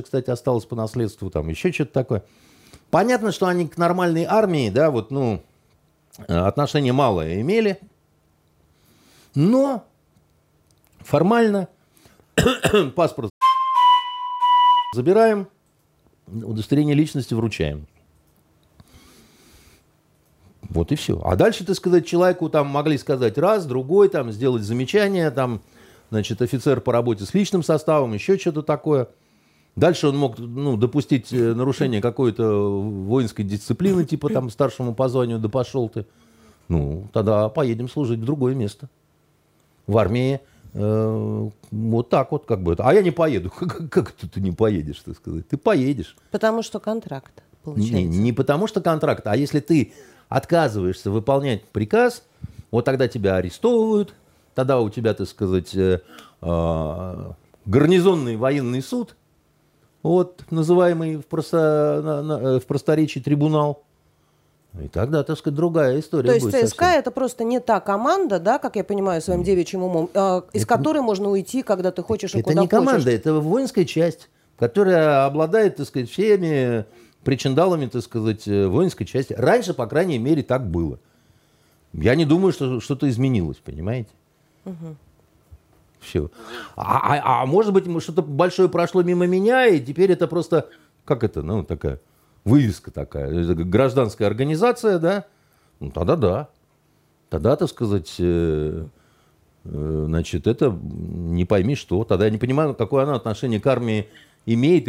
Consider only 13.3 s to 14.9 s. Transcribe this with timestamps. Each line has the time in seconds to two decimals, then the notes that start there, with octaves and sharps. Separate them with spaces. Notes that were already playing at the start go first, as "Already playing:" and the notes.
13.42 C6
13.75 B5
14.41 B5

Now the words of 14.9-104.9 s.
забираем, удостоверение личности вручаем. Вот и все. А дальше, так сказать, человеку там могли сказать раз, другой, там, сделать замечание, там, значит, офицер по работе с личным составом, еще что-то такое. Дальше он мог ну, допустить э, нарушение какой-то воинской дисциплины, типа там старшему по званию, да пошел ты. Ну, тогда поедем служить в другое место. В армии э, вот так вот как бы. А я не поеду. Как, как это ты не поедешь, так сказать? Ты поедешь. Потому что контракт, получается. Не, не потому что контракт, а если ты отказываешься выполнять приказ, вот тогда тебя арестовывают, тогда у тебя, так сказать, э, э, гарнизонный военный суд, вот, называемый в, просто, э, в просторечии трибунал. И тогда, так сказать, другая история То есть будет ЦСКА совсем. это просто не та команда, да, как я понимаю своим девичьим умом, а, из которой можно уйти, когда ты хочешь и Это куда не команда, хочешь. это воинская часть, которая обладает, так сказать, всеми причиндалами, так сказать, э, воинской части. Раньше, по крайней мере, так было. Я не думаю, что что-то изменилось, понимаете? Все. А, а- а может быть, что-то большое прошло мимо меня, и теперь это просто, как это, ну, такая вывеска такая, это гражданская организация, да? Ну, тогда да. Тогда, так сказать, э, э, значит, это не пойми что. Тогда я не понимаю, какое оно отношение к армии имеет